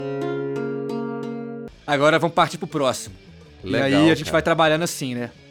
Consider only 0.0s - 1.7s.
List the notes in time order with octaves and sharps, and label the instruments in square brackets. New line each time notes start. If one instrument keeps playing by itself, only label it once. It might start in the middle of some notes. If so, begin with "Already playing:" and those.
Already playing: [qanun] C#3 C4
F4
A#3
A#3
A#3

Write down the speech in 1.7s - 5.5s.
Agora vamos partir pro próximo. Legal, e aí a gente cara. vai trabalhando assim, né?